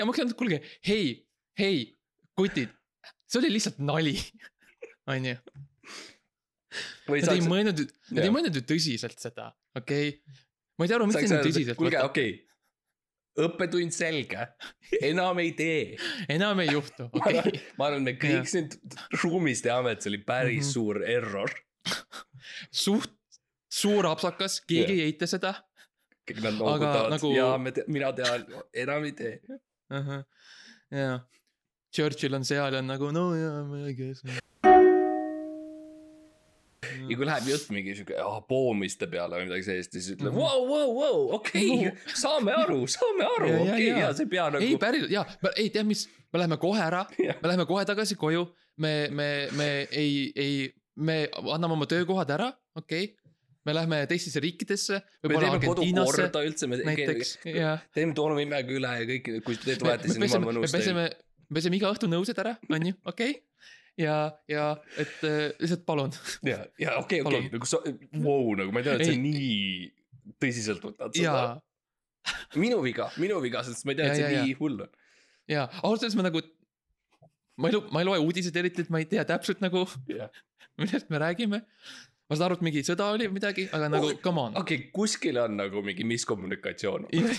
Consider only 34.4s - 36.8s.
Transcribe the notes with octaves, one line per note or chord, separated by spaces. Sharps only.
D#4 F#4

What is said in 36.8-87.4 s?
ja kui läheb jutt mingi sihuke oh, poomiste peale või midagi sellist, siis ütleb Mhm. vau, vau, vau, okei, saame aru, saame aru, Ja, ja, okei, ja. ja see ei pea ei nagu. päriselt jaa, ei tea, mis, me läheme kohe ära, me läheme kohe tagasi koju, me, me, me ei, ei, me anname oma töökohad ära, okei okay.. me lähme teistesse riikidesse, me teeme kodu korda üldse, me näiteks, teeme tolmuimega üle ja kõik, kui te me, tulete, me siis on peseme, jumal me mõnus teil. peseme, peseme iga õhtu nõused ära, on ju, okei okay?. ja, ja et äh, lihtsalt palun, ja, ja okei, okei nagu sa, vau, nagu ma ei teadnud, et sa nii tõsiselt võtad seda ja., minu viga, minu viga, sest ma ei tea, et Ja, see ja, nii hull on. ja ausalt öeldes ma nagu. ma ei, ma ei loe uudiseid eriti, et ma ei tea täpselt nagu, jah, millest me räägime. Ma saan aru, et mingi sõda oli või midagi, aga nagu Oh, come on. okei, kuskil on nagu mingi miskommunikatsioon.